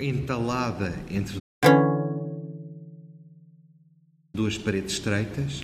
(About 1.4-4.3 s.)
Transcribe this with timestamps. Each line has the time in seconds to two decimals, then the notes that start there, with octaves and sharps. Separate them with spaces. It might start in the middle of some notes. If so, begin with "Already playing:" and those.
1.63 D3 E3 C#4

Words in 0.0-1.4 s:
entalada entre